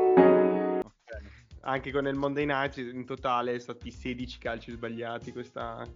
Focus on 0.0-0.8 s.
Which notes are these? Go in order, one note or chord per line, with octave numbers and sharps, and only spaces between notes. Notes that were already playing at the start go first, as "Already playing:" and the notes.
Already playing: D#4 F#4 A4 B4
F#3 C#4 G#4 D#5